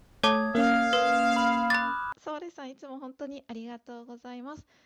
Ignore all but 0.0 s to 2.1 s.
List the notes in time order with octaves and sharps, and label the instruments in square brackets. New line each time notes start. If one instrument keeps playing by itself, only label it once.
[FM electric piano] A3 [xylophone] C#5 A5 D6 [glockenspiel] D#6 G#6
[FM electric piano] A#3 C#4 [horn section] F5 [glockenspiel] F#6
[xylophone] B4 [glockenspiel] C6 D#6 E7
[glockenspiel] B5 F6
[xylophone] B5 A6 [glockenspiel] D6 F#6